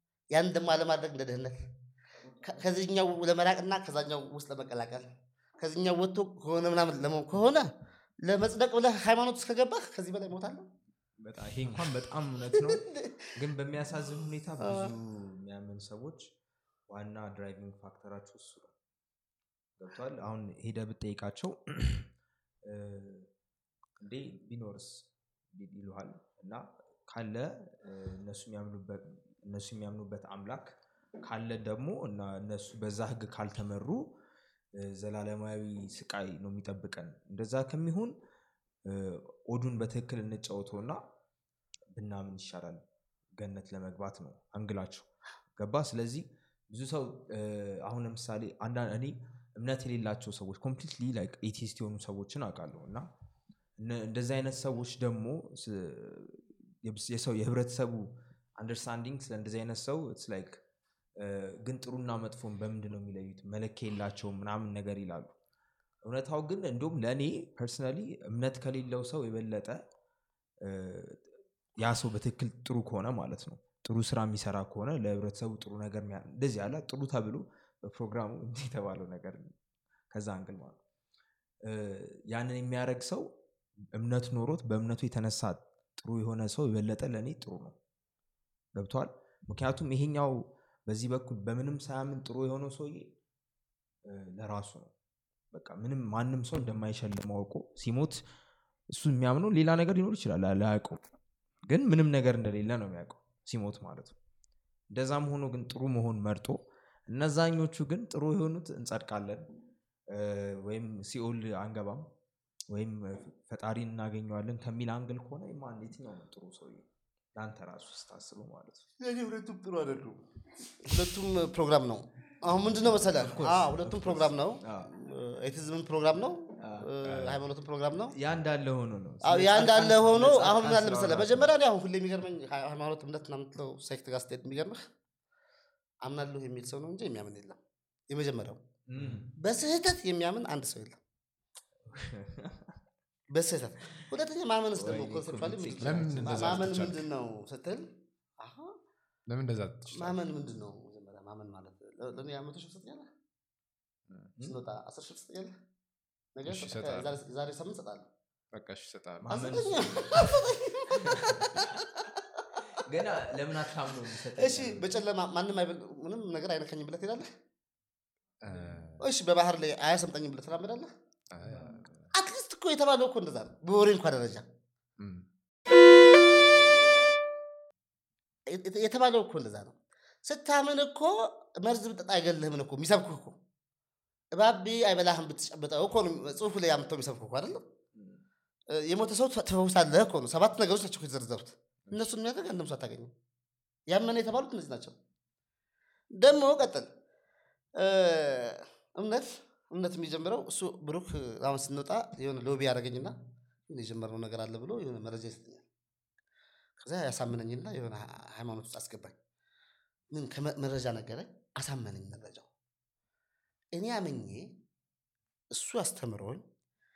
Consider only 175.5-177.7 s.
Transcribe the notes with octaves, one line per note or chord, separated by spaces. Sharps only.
F4 B4
D5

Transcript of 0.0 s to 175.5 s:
ያን ደግሞ አለማድረግ እንደ ድህነት ከዚህኛው ለመራቅና ከዛኛው ውስጥ ለመቀላቀል ከዚህኛው ወጥቶ ከሆነ ምናምን ከሆነ ለመጽደቅ ብለህ ሃይማኖት ውስጥ ከገባህ ከዚህ በላይ በጣም ይሄ እንኳን በጣም እውነት ነው። ግን በሚያሳዝን ሁኔታ ብዙ የሚያምን ሰዎች ዋና driving factor ኣቸው እሱ ነው። ገብቷል አሁን ሄደ ብጠይቃቸው እንዴ ቢኖርስ? ይሉሃል። እና ካለ እነሱ የሚያምኑበት አምላክ ካለ ደግሞ እና እነሱ በዛ ህግ ካልተመሩ ዘላለማዊ ስቃይ ነው የሚጠብቀን። እንደዛ ከሚሆን ኦዱን በትክክል እንጫወተውና ብናምን ይሻላል። ገነት ለመግባት ነው አንግላቸው ገባ? ስለዚህ ብዙ ሰው አሁን ለምሳሌ አንዳንድ እኔ እምነት የሌላቸው ሰዎች completely atheist የሆኑ ሰዎችን አውቃለሁ። እና እንደዚህ አይነት ሰዎች ደግሞ የሰው የህብረተሰቡ understanding ስለ እንደዚህ አይነት ሰው like ግን ጥሩና መጥፎን በምንድን ነው የሚለዩት? መለኪያ የላቸውም ምናምን ነገር ይላሉ። እውነታው ግን እንዲሁም ለእኔ personally እምነት ከሌለው ሰው የበለጠ ያ ሰው በትክክል ጥሩ ከሆነ ማለት ነው። ጥሩ ስራ የሚሰራ ከሆነ ለህብረተሰቡ ጥሩ ነገር እንደዚህ ያለ ጥሩ ተብሎ በፕሮግራሙ እንዲህ የተባለው ነገር ከዛ angle ማለት ያንን የሚያደርግ ሰው እምነት ኖሮት በእምነቱ የተነሳ ጥሩ የሆነ ሰው የበለጠ ለእኔ ጥሩ ነው። ገብቶሃል ምክንያቱም ይሄኛው በዚህ በኩል በምንም ሳያምን ጥሩ የሆነው ሰውዬ ለራሱ ነው። በቃ ምንም ማንም ሰው እንደማይሸልመው አውቆ ሲሞት እሱ የሚያምነው ሌላ ነገር ሊኖር ይችላል ላያውቀው ግን ምንም ነገር እንደሌለ ነው የሚያውቀው ሲሞት ማለት ነው። እንደዛም ሆኖ ግን ጥሩ መሆን መርጦ እነዛኞቹ ግን ጥሩ የሆኑት እንጸድቃለን ወይም ሲኦል አንገባም ወይም ፈጣሪ እናገኘዋለን ከሚል angle ከሆነ የትኛው ነው ጥሩ ሰውዬ ለአንተ ራሱ ስታስበው ማለት ነው። ሁለቱም ጥሩ አይደሉም። ሁለቱም ፕሮግራም ነው። አሁን ምንድነው መሰለህ? አዎ፣ ሁለቱም ፕሮግራም ነው። atheism ም ፕሮግራም ነው። ሃይማኖትም ፕሮግራም ነው። ያ እንዳለ ሆኖ ነው። አዎ፣ ያ እንዳለ ሆኖ አሁን ምን አለ መሰለህ? መጀመሪያ እኔ አሁን ሁሌ የሚገርመኝ ሃይማኖት እምነት ምናምን የምትለው sect ጋር ስትሄድ የሚገርምህ አምናለሁ የሚል ሰው ነው እንጂ የሚያምን የለም። የመጀመሪያው በስህተት የሚያምን አንድ ሰው የለም በስህተት። ሁለተኛ ማመንስ ደግሞ conceptually ማመን? ምንድን ነው? ስትል አሀ፣ ለምን እንደዛ? ማመን ምንድን ነው መጀመሪያ? ማመን ማለት ለ- ለእኔ መቶ ሺህ ትሰጠኛለህ? ስንወጣ አስር ሺህ ትሰጠኛለህ? ነገ ዛሬ- ሳምንት በቃ እሺ ገና ለምን አታምነው እሺ በጨለማ ማንም ምንም ነገር አይነካኝም ብለህ ትሄዳለህ? እ፣ እሺ በባህር ላይ አያሰምጠኝም ብለህ ትራመዳለህ እኮ የተባለው እኮ እንደዛ ነው። በወሬ እንኳ ደረጃ